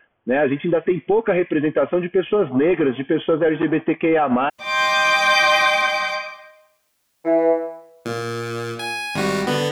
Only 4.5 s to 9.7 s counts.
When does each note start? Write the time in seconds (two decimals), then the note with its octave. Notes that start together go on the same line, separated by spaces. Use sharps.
4.64 D#5 G5 C6 D6 G6
7.24 E3
8.05 A#2
8.79 G#5
9.15 G#1 G3 F#4
9.47 D3 B3